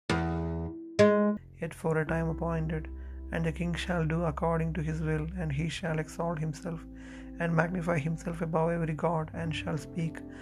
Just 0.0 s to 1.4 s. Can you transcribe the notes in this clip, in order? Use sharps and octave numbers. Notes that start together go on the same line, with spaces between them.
E2
G#3